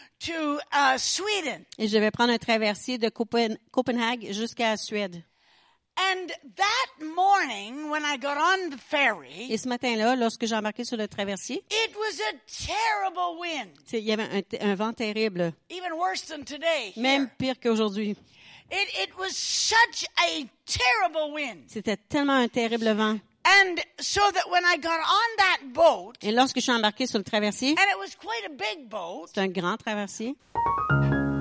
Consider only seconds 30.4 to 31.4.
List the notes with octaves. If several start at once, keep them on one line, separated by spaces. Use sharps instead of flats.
A#5
C#6
D#6
C#2 F6
C#3 G#6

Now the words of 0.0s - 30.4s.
to uh, Sweden. et je vais prendre un traversier de Copen- Copenhague jusqu'à Suède. And that morning when I got on the ferry, Et ce matin-là, lorsque j'ai embarqué sur le traversier, it was a terrible wind, il y avait un, vent terrible, even worse than today. here. même pire qu'aujourd'hui. It, it was such a terrible wind. C'était tellement un terrible vent. And so that when I got on that boat, Et lorsque je suis embarqué sur le traversier, and it was quite a big boat, c'est un grand traversier.